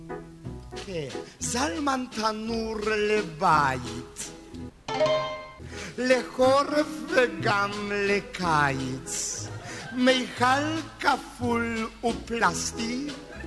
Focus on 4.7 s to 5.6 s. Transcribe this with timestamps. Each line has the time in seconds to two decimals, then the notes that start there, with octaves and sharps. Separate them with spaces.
4.88 A4
4.94 C4
5.00 D#4
5.06 C5